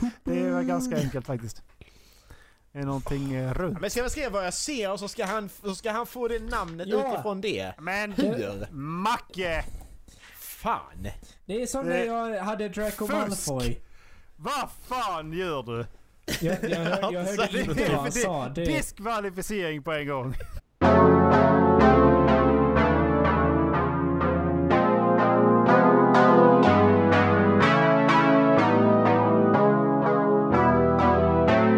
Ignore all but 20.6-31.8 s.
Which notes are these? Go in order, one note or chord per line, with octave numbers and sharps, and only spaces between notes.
F2 C#3 F#3 A3
F2 C#3 F#3 A3
D2 C#3 F3 A3 C4
D2 C#3 F3 A3 C4
D#2 C#3 E3 A3 D4
D#2 C#3 E3 A3 D4
E2 C#3 F3
E2 C#3 F3
A#2 F3 G#3 C4
A#2 F3 G#3 C4
C3 F3 G#3 B3
C3 F3 G#3 B3
G2 E3 G#3 B3
G2 E3 G#3 B3
C#3 E3 A3 C#4 E4
C#3 E3 A3 C#4 E4
A2 E3 G3 B3 D#4
A2 E3 G3 B3 D#4
C#3 E3 G#3
C#3 E3 G#3
E2 B2 G3 B3 E4
E2 B2 G3 B3 E4
A2 F#3 A3 C4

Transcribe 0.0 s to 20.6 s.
det var ganska enkelt faktiskt. Det är någonting eh, runt. Men ska jag beskriva vad jag ser och så ska han, så ska han få det namnet Ja. utifrån det. Men Hur? Macke! Fan! Det är som Det- när jag hade Draco Fusk! Malfoy. Vad fan gör du? Jag, jag, hör, jag hörde Det- inte vad han sa. Det, Diskvalificering på en gång.